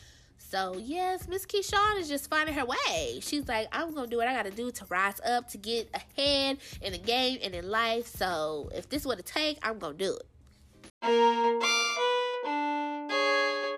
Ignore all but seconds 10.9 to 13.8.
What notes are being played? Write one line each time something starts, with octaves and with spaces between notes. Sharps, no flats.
A#3 A#4
F5 D6
B4
D4
G#4 C#5